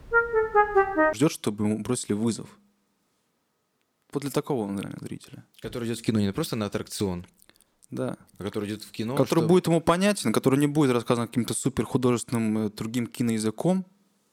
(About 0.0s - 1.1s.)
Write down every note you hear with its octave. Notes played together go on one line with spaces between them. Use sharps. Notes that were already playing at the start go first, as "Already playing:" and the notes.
A#4
A4
G#4
G4
D#4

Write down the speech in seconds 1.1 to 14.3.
ждет, чтобы ему бросили вызов. Вот для такого он реально зрителя. Который идет в кино не просто на аттракцион, Да. а который идет в кино. который чтобы- будет ему понятен, который не будет рассказан каким-то супер художественным э, другим киноязыком.